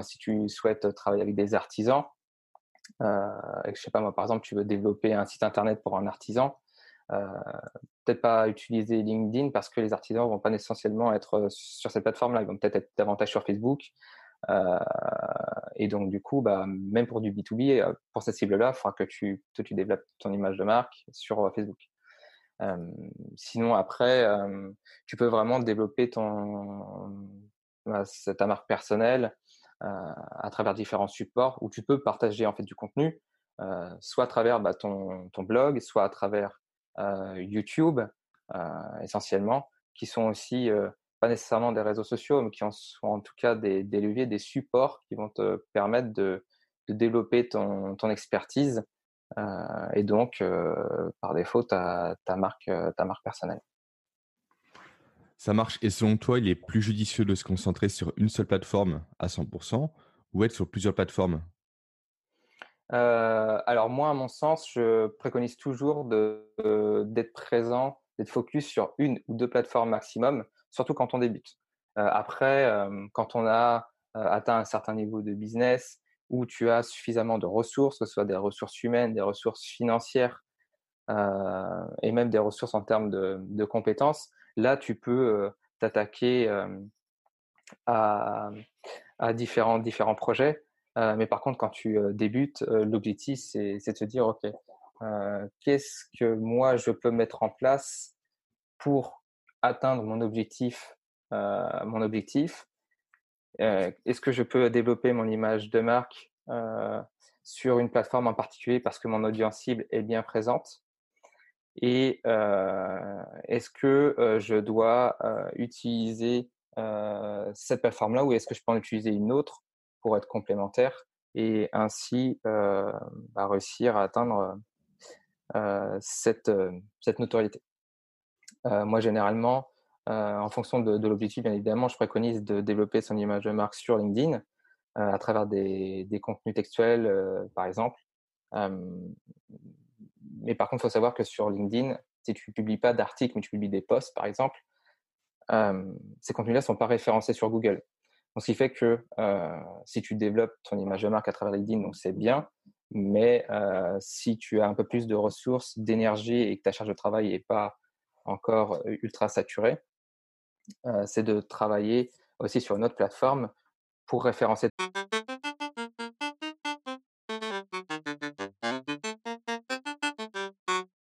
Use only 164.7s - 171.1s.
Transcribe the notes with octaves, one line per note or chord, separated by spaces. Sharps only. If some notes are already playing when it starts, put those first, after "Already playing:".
F#3
G3
A3
C4
D4
D4
A#3
A#3
D4
D#4
D4
C4
A3
A3
G3
F#3
D#3
D3
D3
G2
A#2
C3
D3
A3
A#3
A#3
C4
D4
D4
A3
G3
F#3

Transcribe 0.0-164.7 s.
si tu souhaites travailler avec des artisans, euh, je sais pas moi, par exemple, tu veux développer un site internet pour un artisan, euh, peut-être pas utiliser LinkedIn parce que les artisans vont pas essentiellement être sur cette plateforme-là, ils vont peut-être être davantage sur Facebook. Euh, et donc du coup, bah, même pour du B2B, euh, pour cette cible-là, il faudra que tu, toi, tu développes ton image de marque sur euh, Facebook. Euh, sinon, après, tu peux vraiment développer ton bah, ta marque personnelle euh, à travers différents supports où tu peux partager en fait du contenu, euh, soit à travers bah, ton, ton blog, soit à travers euh, YouTube essentiellement, qui sont aussi pas nécessairement des réseaux sociaux, mais qui en sont en tout cas des, leviers, des supports qui vont te permettre de, développer ton, expertise euh, et donc euh, par défaut ta, ta marque ta marque personnelle. Ça marche. Et selon toi, il est plus judicieux de se concentrer sur une seule plateforme à 100% ou être sur plusieurs plateformes? Euh, Alors moi, à mon sens, je préconise toujours de, d'être présent, d'être focus sur une ou deux plateformes maximum, surtout quand on débute. Euh, après, euh, quand on a atteint un certain niveau de business, où tu as suffisamment de ressources, que ce soit des ressources humaines, des ressources financières, et même des ressources en termes de, de compétences, Là, tu peux euh, t'attaquer euh, à, à différents, différents projets. Euh, mais par contre, quand tu débutes, l'objectif, c'est, de te dire, OK, qu'est-ce que moi, je peux mettre en place pour atteindre mon objectif, mon objectif? Est-ce que je peux développer mon image de marque sur une plateforme en particulier parce que mon audience cible est bien présente? Et euh, est-ce que euh, je dois euh, utiliser cette plateforme-là ou est-ce que je peux en utiliser une autre pour être complémentaire et ainsi bah, réussir à atteindre cette, cette notoriété. moi, généralement, en fonction de, l'objectif, bien évidemment, je préconise de développer son image de marque sur LinkedIn à travers des, contenus textuels, par exemple mais par contre, il faut savoir que sur LinkedIn, si tu publies pas d'articles, mais tu publies des posts, par exemple, euh, ces contenus-là sont pas référencés sur Google. Donc, ce qui fait que euh, si tu développes ton image de marque à travers LinkedIn, donc c'est bien, mais euh, si tu as un peu plus de ressources, d'énergie et que ta charge de travail est pas encore ultra saturée, euh, c'est de travailler aussi sur une autre plateforme pour référencer